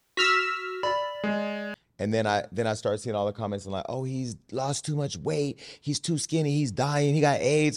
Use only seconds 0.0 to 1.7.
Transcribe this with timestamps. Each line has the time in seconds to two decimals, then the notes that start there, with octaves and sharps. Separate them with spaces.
0.17 F#4 E6 F6 B6
0.83 D5 B5
1.24 G#3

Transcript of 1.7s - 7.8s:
And then I then I started seeing all the comments and like, oh, he's lost too much weight. He's too skinny. He's dying. He got AIDS.